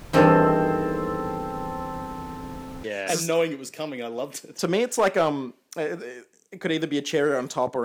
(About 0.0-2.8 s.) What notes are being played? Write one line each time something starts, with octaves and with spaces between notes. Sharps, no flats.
E2 G2 D#3 C4 A4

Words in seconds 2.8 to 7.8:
Yeah. And knowing it was coming, I loved it. To me, it's like um, it it could either be a cherry on top or